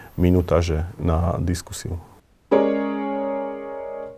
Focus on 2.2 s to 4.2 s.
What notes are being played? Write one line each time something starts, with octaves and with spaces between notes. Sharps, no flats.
G#3 C#4 G#4 A#4 C#5 D5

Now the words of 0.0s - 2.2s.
minutáže na diskusiu.